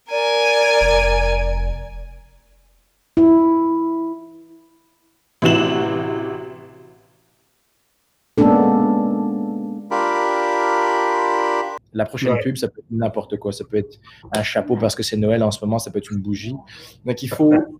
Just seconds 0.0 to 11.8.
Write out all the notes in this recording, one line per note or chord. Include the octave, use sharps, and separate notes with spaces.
A#4 D5 G#5
F1
E4
A1 C3 E3 F#4 E7 F#7
G#3 A#3 B3 C#4 D4 A4
D4 F4 G4 A#4 B5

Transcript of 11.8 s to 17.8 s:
La prochaine pub, ça peut être n'importe quoi. Ça peut être un chapeau parce que c'est Noël en ce moment, ça peut être une bougie. Donc, il faut